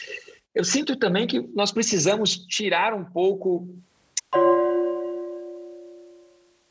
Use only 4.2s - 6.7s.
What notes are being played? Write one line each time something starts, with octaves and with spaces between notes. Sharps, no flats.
F4 C#5 D5 F#5 C6